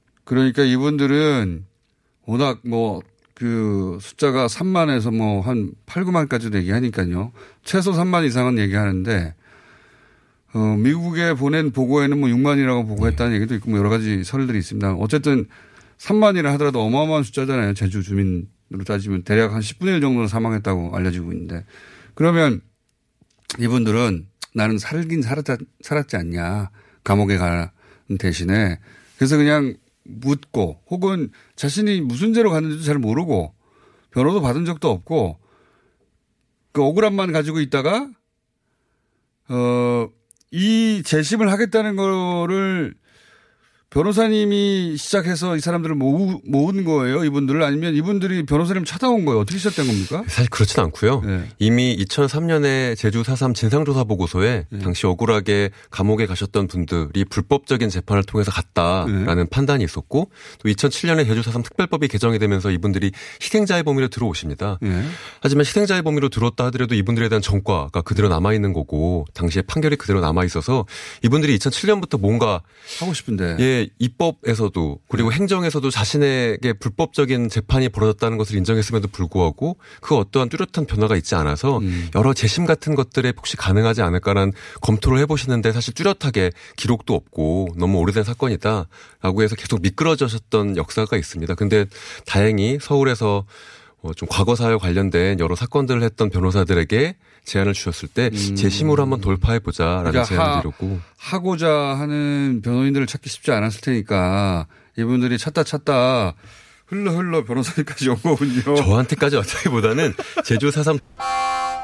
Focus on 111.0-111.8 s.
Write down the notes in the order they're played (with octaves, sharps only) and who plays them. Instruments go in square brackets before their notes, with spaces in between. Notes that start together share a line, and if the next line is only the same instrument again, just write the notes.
[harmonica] C4 F4 [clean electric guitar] G5 [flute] C#6